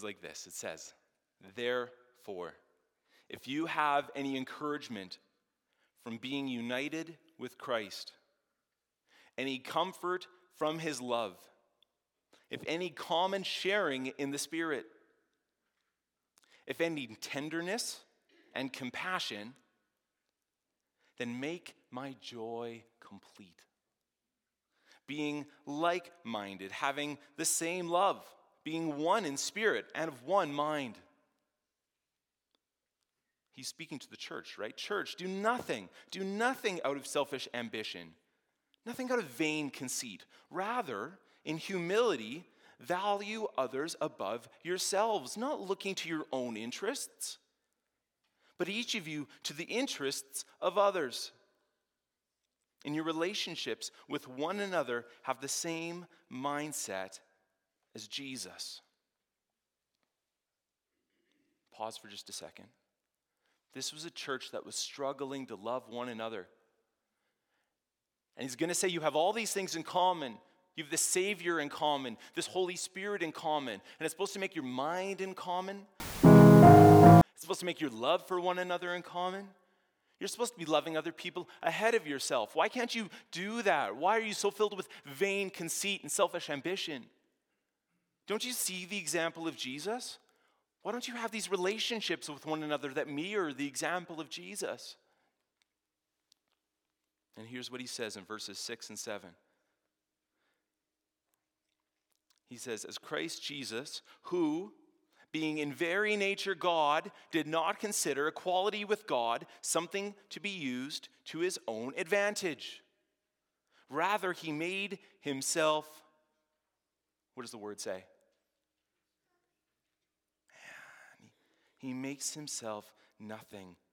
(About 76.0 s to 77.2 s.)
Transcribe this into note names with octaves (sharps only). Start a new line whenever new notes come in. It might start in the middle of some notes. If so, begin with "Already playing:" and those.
C3 E3 G#3
G#2 D#3 G#3 F5
A2 E3 F5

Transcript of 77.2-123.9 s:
it's supposed to make your love for one another in common. You're supposed to be loving other people ahead of yourself. Why can't you do that? Why are you so filled with vain conceit and selfish ambition? Don't you see the example of Jesus? Why don't you have these relationships with one another that mirror the example of Jesus? And here's what he says in verses 6 and 7. He says, As Christ Jesus, who, being in very nature God, did not consider equality with God something to be used to his own advantage. Rather, he made himself, what does the word say? He makes himself nothing.